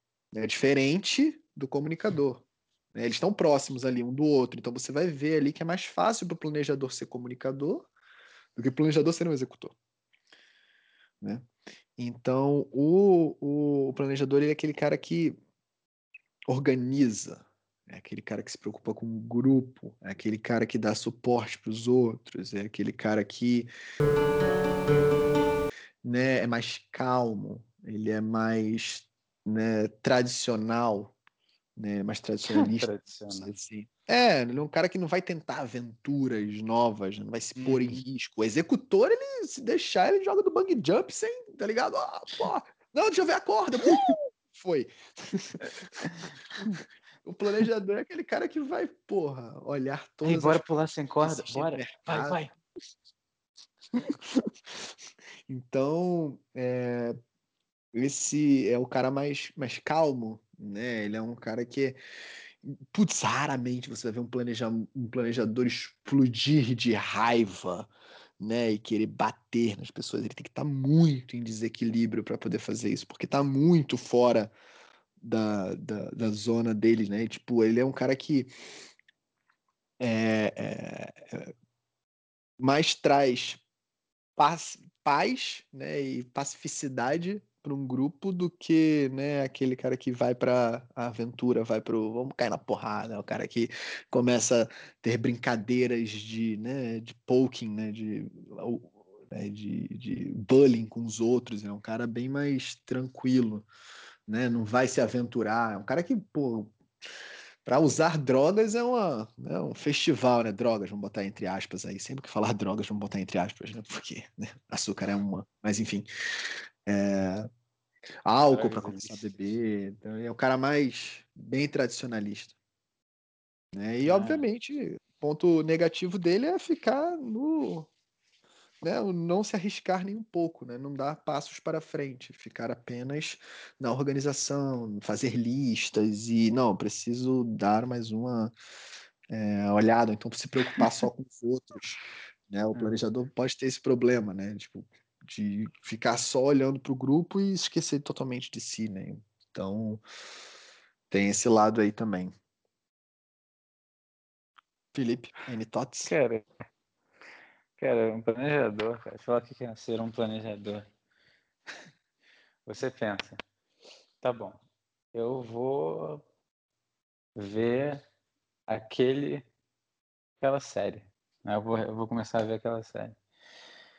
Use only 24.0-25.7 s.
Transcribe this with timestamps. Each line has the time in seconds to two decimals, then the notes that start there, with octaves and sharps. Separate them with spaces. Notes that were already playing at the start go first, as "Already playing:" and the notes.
Already playing: D3 F#3
24.16 D4
24.40 F#3
24.64 D4
24.87 D3
25.11 D4
25.35 D4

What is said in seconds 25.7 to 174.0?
né, é mais calmo, ele é mais né, tradicional, né, mais tradicionalista. Assim. É, ele é um cara que não vai tentar aventuras novas, não vai se pôr em uhum. risco. O executor, ele se deixar, ele joga do bang jump sem, tá ligado? Ah, pô, não, deixa eu ver a corda. Uh! Foi. O planejador é aquele cara que vai, porra, olhar todas. E bora pular sem corda, bora. Vai, vai. então, é, esse é o cara mais, mais calmo, né? Ele é um cara que, putz, raramente você vai ver um, planeja, um planejador explodir de raiva, né? E querer bater nas pessoas. Ele tem que estar tá muito em desequilíbrio para poder fazer isso, porque está muito fora da, da, da zona dele, né? tipo, ele é um cara que é, é, é, mais traz paz, paz né, e pacificidade para um grupo do que né, aquele cara que vai para a aventura, vai para o vamos cair na porrada, o cara que começa a ter brincadeiras de, né, de poking, né, de, né, de, de bullying com os outros, é um cara bem mais tranquilo né? Não vai se aventurar. É um cara que, pô, para usar drogas é uma, é um festival, né? Drogas, vamos botar entre aspas aí. Sempre que falar drogas, vamos botar entre aspas, né? Porque né? açúcar é uma. Mas enfim. É... Álcool para começar a beber. Então, é o cara mais bem tradicionalista. Né? E, ah. obviamente, ponto negativo dele é ficar no né, não se arriscar nem um pouco, né, não dar passos para frente, ficar apenas na organização, fazer listas e não, preciso dar mais uma é, olhada, então se preocupar só com os outros. Né, o é. planejador pode ter esse problema, né, tipo, de ficar só olhando para o grupo e esquecer totalmente de si. Né, então tem esse lado aí também. Felipe, any thoughts? Cara, Cara, um planejador, cara. Fala o que é ser um planejador. Você pensa, tá bom, eu vou ver aquele, aquela série. Eu vou, eu vou começar a ver aquela série.